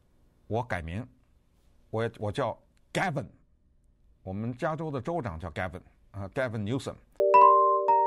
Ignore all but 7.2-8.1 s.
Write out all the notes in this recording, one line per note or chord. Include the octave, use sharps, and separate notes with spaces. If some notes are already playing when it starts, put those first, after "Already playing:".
Already playing: G4 A#4 D5
B5
C6
A#5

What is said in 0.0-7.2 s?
我改名，我我叫 Gavin。我们加州的州长叫 Gavin 啊，Gavin Newsom，